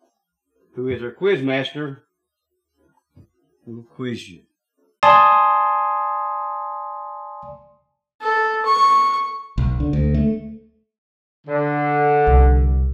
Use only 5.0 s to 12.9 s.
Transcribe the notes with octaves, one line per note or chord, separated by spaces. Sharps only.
D5 G#5 A5 C6 D#6
A4
C#6
B1
D3
D2
A3
D3
C2